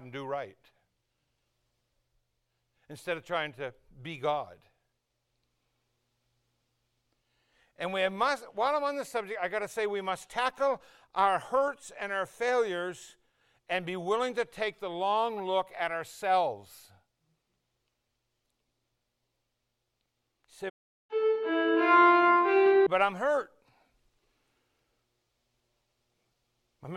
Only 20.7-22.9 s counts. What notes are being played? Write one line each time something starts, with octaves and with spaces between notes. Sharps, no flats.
A4
E4
F4
G4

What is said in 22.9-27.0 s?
but I'm hurt. I'm